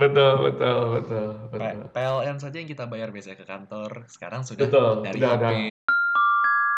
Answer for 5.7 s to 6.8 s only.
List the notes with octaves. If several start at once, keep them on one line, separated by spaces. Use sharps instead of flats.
F6
D6
G#6